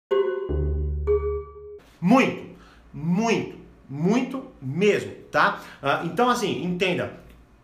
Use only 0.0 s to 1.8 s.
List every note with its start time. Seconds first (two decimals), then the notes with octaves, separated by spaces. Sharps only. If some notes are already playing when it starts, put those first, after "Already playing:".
0.11 F#4 G4 C5
0.49 D2
1.07 G#4